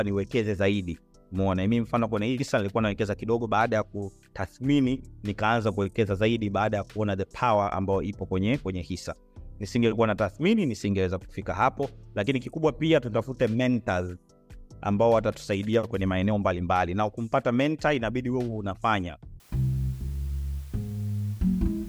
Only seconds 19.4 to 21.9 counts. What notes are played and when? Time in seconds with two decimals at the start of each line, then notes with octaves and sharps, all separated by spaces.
19.52 C2
20.01 C#2
20.74 G#2
21.41 F#3 A#3
21.61 G#3 E4